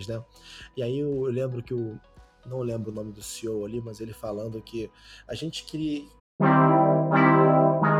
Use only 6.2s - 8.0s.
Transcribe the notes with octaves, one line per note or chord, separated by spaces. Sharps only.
D#3 G3 C4 E4
D#3 G3 C4 E4
D#3 G#3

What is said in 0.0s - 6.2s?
né? E aí eu lembro que o. Não lembro o nome do CEO ali, mas ele falando que a gente queria,